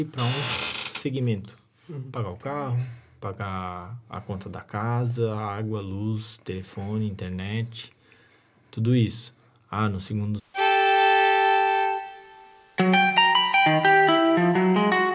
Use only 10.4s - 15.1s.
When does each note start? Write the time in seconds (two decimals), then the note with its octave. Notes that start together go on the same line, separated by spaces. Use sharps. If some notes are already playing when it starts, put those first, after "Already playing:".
10.55 G4 A4
12.79 F#3
12.93 G5
13.18 A#5
13.35 B5
13.54 G5
13.66 D#3
13.85 G4
14.09 E4
14.37 F3
14.55 F#3
14.76 G#3
14.92 F#4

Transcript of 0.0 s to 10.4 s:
para um segmento. Pagar o carro, pagar a conta da casa, água, luz, telefone, internet, tudo isso. Ah, no segundo